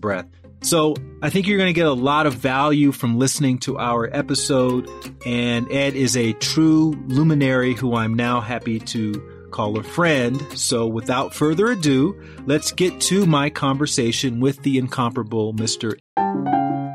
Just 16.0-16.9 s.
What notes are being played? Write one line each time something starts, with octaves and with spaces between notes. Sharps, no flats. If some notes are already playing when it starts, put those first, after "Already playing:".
G3 G5 A5
C#3
F#5
C#3 F5 G5
C#3